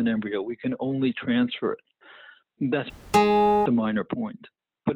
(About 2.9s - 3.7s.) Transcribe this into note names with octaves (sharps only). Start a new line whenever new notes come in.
G#3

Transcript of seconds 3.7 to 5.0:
a minor point, but